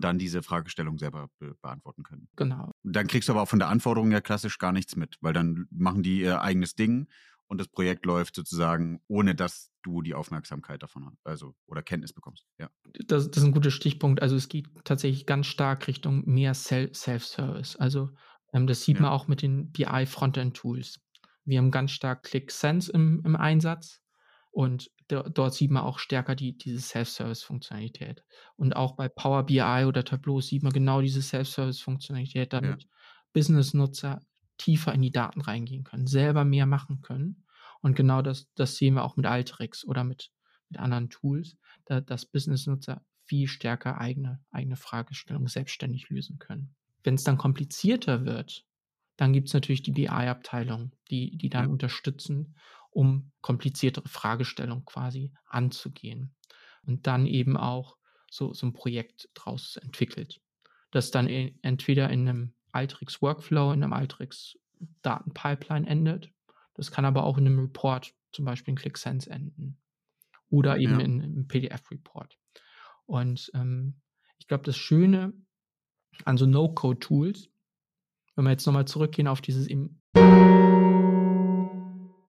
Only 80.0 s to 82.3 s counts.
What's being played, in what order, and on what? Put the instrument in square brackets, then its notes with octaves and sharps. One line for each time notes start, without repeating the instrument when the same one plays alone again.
[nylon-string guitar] F#3 G3 A#4